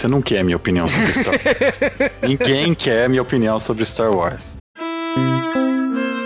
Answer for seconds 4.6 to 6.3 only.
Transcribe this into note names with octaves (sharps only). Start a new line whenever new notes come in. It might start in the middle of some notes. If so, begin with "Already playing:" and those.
E4
C3
C4 E6 G#6
A#3 C5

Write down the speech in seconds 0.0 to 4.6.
Você não quer minha opinião sobre Star Wars. Ninguém quer minha opinião sobre Star Wars.